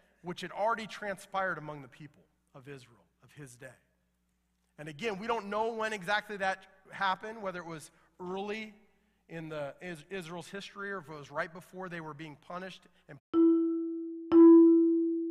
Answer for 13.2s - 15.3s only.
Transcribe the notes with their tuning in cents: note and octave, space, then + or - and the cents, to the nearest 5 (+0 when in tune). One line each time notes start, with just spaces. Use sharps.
E4 +5
E4 +15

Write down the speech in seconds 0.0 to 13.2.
which had already transpired among the people of Israel of his day. And again, we don't know when exactly that happened, whether it was early in the, Israel's history or if it was right before they were being punished and